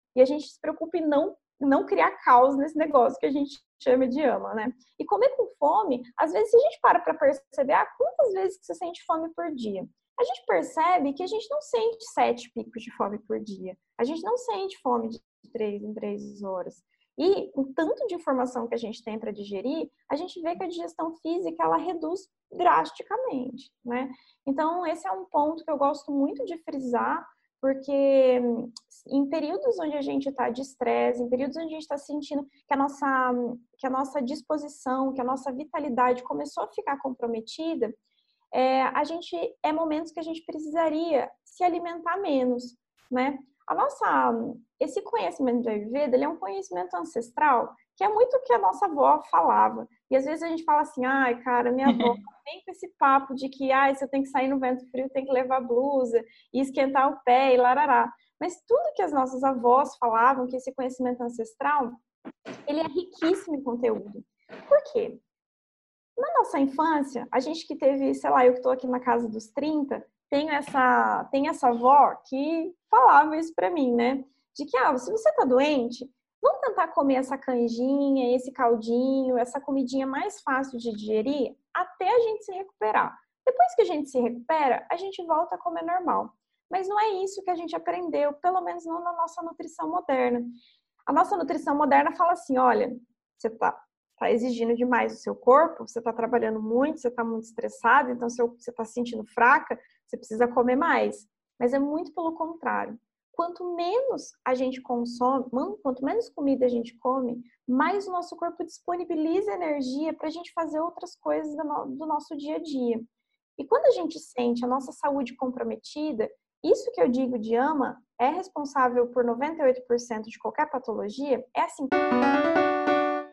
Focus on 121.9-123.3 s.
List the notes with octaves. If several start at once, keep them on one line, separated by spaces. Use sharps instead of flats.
D4 F#4
B3
C#4
D4
E4
D4 F#4
D4 F#4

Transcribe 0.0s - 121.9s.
E a gente se preocupe em não, não criar caos nesse negócio que a gente chama de ama, né? E comer com fome, às vezes, se a gente para para perceber, ah, quantas vezes que você sente fome por dia? A gente percebe que a gente não sente sete picos de fome por dia. A gente não sente fome de três em três horas. E com tanto de informação que a gente tem para digerir, a gente vê que a digestão física ela reduz drasticamente, né? Então, esse é um ponto que eu gosto muito de frisar, porque em períodos onde a gente está de estresse, em períodos onde a gente está sentindo que a, nossa, que a nossa disposição, que a nossa vitalidade começou a ficar comprometida, é, a gente é momentos que a gente precisaria se alimentar menos, né? A nossa, esse conhecimento de Ayurveda, ele é um conhecimento ancestral, que é muito o que a nossa avó falava. E às vezes a gente fala assim, ai, cara, minha avó vem com esse papo de que, ai, se eu tenho que sair no vento frio, tem que levar blusa e esquentar o pé e larará. Mas tudo que as nossas avós falavam, que esse conhecimento ancestral, ele é riquíssimo em conteúdo. Por quê? Na nossa infância, a gente que teve, sei lá, eu que estou aqui na casa dos 30, tenho essa, tenho essa avó que falava isso para mim, né? De que, ah, se você tá doente, vamos tentar comer essa canjinha, esse caldinho, essa comidinha mais fácil de digerir até a gente se recuperar. Depois que a gente se recupera, a gente volta a comer normal. Mas não é isso que a gente aprendeu, pelo menos não na nossa nutrição moderna. A nossa nutrição moderna fala assim: olha, você está tá exigindo demais do seu corpo, você está trabalhando muito, você está muito estressado, então você está se sentindo fraca, você precisa comer mais. Mas é muito pelo contrário. Quanto menos a gente consome, quanto menos comida a gente come, mais o nosso corpo disponibiliza energia para a gente fazer outras coisas do nosso dia a dia. E quando a gente sente a nossa saúde comprometida, isso que eu digo de ama é responsável por 98% de qualquer patologia, é assim,